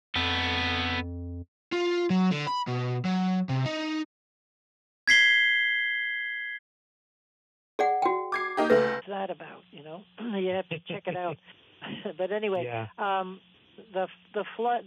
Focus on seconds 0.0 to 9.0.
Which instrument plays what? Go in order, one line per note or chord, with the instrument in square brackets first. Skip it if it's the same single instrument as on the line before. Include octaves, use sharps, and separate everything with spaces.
[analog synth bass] F2 [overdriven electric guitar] B3 A4
[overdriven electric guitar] F4
F#3
D3
B5
B2
F#3
C3
D#4
[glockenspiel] G#6 B6 C7 G7
[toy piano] G#4 D5 F#5
F#4 G5
[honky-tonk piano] D6 G#6 C7
A#3 D#4 G4
[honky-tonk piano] C#2 A3 A#6 [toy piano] B4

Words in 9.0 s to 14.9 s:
that about?" You know, you have to check it out. but anyway, Yeah. um, the the flood,